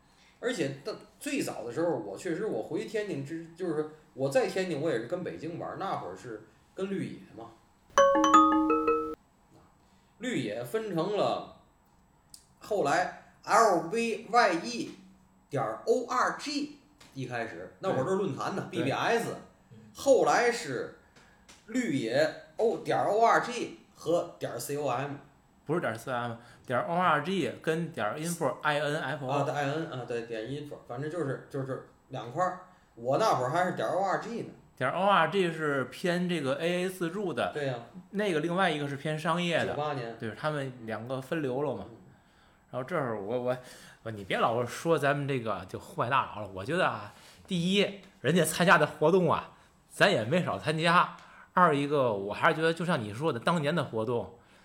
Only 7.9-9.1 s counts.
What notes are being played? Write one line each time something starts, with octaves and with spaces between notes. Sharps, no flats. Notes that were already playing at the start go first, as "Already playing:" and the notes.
C#5 C#6
D#4
C#6
D#4 D#6
D#4
A#4
A#4